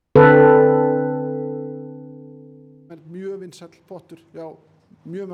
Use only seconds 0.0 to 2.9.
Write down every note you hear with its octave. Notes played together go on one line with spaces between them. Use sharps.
D3 C4 A4 B4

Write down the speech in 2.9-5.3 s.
er mjög vinsall pottur, já, mjög